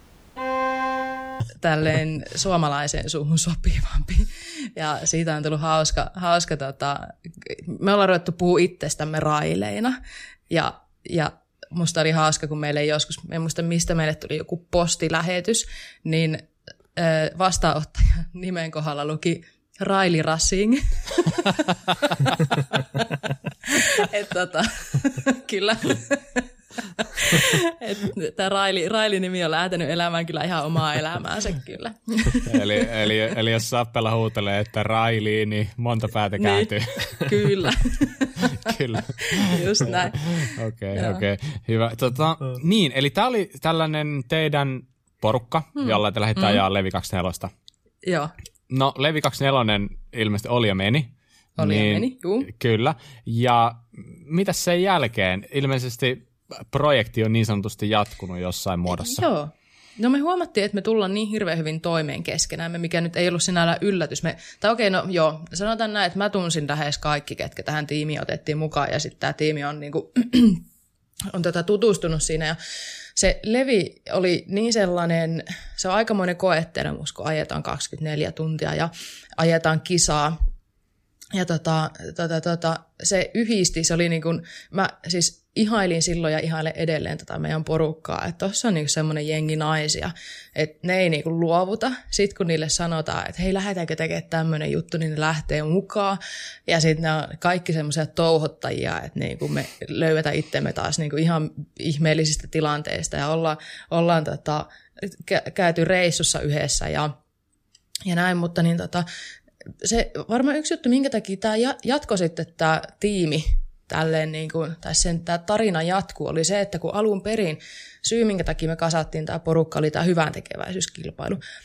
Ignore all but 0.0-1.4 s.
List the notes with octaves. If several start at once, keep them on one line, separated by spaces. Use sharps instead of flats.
C4 C5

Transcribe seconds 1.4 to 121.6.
tälleen suomalaiseen suuhun sopivampi. Ja siitä on tullut hauska, hauska tota, me ollaan ruvettu puhua itsestämme raileina. Ja, ja musta oli hauska, kun meille joskus, en muista mistä meille tuli joku postilähetys, niin vastaanottaja nimen kohdalla luki Raili Racing. Et tota, kyllä. Tämä Raili, Raili-nimi on lähtenyt elämään kyllä ihan omaa elämäänsä kyllä. eli, eli, eli jos Sappela huutelee, että Raili, niin monta päätä niin, kääntyy. Niin, kyllä. kyllä. Just näin. Okei, okay, okei. Okay. Hyvä. Tota, niin, eli tämä oli tällainen teidän porukka, hmm. jolla te lähditte hmm. ajaa Levi 24. Joo. No, Levi 24 ilmeisesti oli ja meni. Oli niin, ja meni, juu. Kyllä. Ja mitä sen jälkeen? Ilmeisesti projekti on niin sanotusti jatkunut jossain muodossa. Joo. No me huomattiin, että me tullaan niin hirveän hyvin toimeen keskenään, mikä nyt ei ollut sinällä yllätys. Me, tai okei, no joo, sanotaan näin, että mä tunsin lähes kaikki, ketkä tähän tiimiin otettiin mukaan, ja sitten tämä tiimi on, niinku, on tota tutustunut siinä, ja se Levi oli niin sellainen, se on aikamoinen koettelemus, kun ajetaan 24 tuntia ja ajetaan kisaa. Ja tota, tota, tota, se yhdisti, se oli niin kuin, mä siis ihailin silloin ja ihailen edelleen tätä meidän porukkaa, että tuossa on niinku semmoinen jengi naisia, että ne ei niinku luovuta. Sitten kun niille sanotaan, että hei lähdetäänkö tekemään tämmöinen juttu, niin ne lähtee mukaan. Ja sitten ne on kaikki semmoisia touhottajia, että niinku me löydetään itsemme taas niinku ihan ihmeellisistä tilanteista ja olla, ollaan tota, käyty reissussa yhdessä ja, ja näin, mutta niin tota, se varmaan yksi juttu, minkä takia tämä jatko sitten tämä tiimi tälleen niin kuin, tai sen tämä tarina jatkuu, oli se, että kun alun perin syy, minkä takia me kasattiin tämä porukka, oli tämä hyvän tekeväisyyskilpailu,